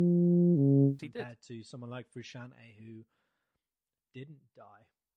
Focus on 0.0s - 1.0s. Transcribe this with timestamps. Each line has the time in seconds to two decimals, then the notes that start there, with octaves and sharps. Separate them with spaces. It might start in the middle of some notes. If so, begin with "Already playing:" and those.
Already playing: F3
0.56 C#3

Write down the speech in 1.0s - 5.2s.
he did. to someone like Frusciante who didn't die.